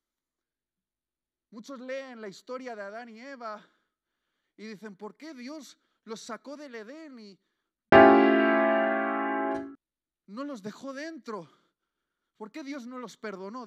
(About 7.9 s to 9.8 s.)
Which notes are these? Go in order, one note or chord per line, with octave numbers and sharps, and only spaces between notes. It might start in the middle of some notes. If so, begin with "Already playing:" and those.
A3 C#4 E4 F4 G4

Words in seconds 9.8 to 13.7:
no los dejó dentro. ¿Por qué Dios no los perdonó?